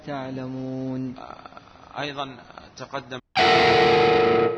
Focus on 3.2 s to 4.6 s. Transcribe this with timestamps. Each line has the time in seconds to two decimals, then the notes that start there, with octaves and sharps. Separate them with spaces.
3.37 F4 A4 A#4 E5 F#5 G5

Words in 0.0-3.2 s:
تعلمون. أيضا تقدم